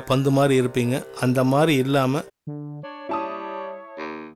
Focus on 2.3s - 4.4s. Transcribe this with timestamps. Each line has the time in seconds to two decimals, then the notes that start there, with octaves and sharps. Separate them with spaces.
2.47 D3
2.83 D4 C#5
3.09 G3 E4 A5 D#6
3.98 D#2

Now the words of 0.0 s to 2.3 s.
பந்து மாதிரி இருப்பீங்க. அந்த மாதிரி இல்லாமல்